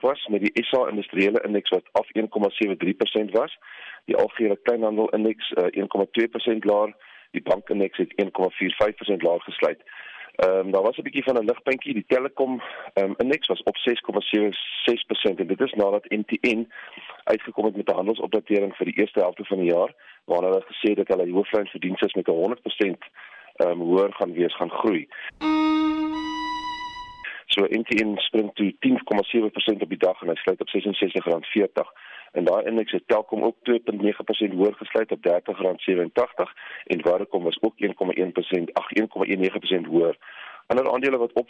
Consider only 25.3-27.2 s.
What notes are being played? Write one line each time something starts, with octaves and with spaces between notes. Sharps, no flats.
D#4
B5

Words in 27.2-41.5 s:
So MTN spring toe 10,7% op die dag en hy sluit op R66.40 en daai indeks het Telkom ook 2.9% hoër gesluit op R30.87 en Vodacom was ook 1,1% ag 1,19% hoër Ander aandele wat op